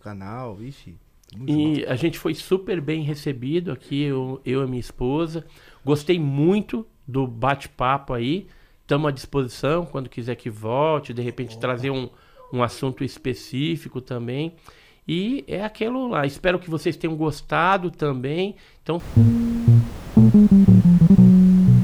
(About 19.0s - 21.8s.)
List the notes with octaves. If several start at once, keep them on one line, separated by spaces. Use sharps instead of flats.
A2 A#3
A#2
A#2 A3
G#3
G3
A2 F#3
F3
E3
G3
B2 F#3
B2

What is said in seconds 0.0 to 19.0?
canal, vixe. Junto. E a gente foi super bem recebido aqui, eu, eu e minha esposa. Gostei muito do bate-papo aí. Estamos à disposição quando quiser que volte, de repente trazer um, um assunto específico também. E é aquilo lá. Espero que vocês tenham gostado também. Então